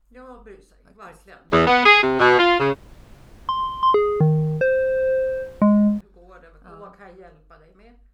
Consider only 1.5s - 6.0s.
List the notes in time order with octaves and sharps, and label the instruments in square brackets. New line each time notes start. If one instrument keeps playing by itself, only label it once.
[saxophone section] E2
B3
G#4
C3
B2
F4
C#3
[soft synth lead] C6
C6
G#4
D#3
C5
G#3